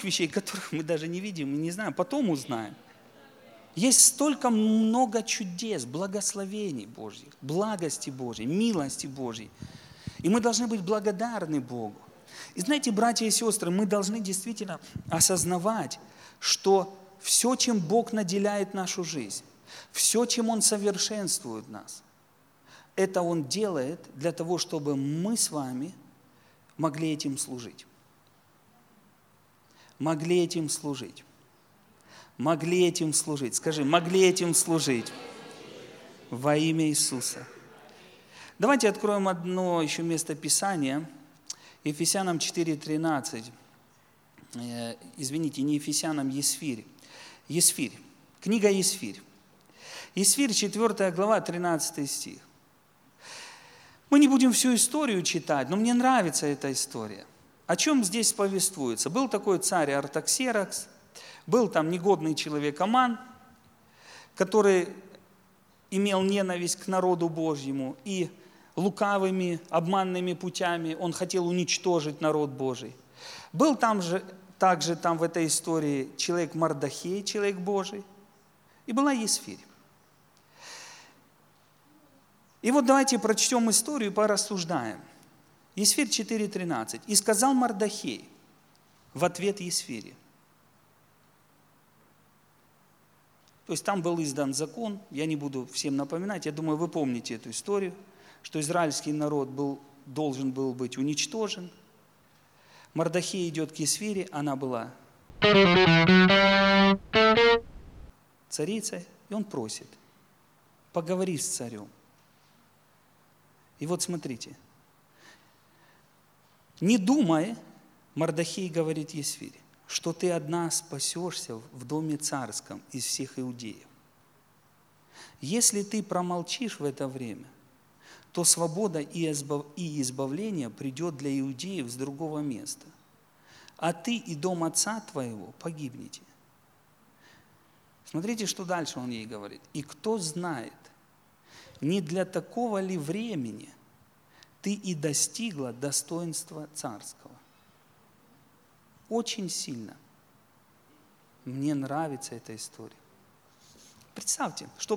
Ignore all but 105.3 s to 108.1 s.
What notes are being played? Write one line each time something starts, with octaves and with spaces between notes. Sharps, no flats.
G#3
G3
F3
F#3
E3
F#3
G3
A3
A#3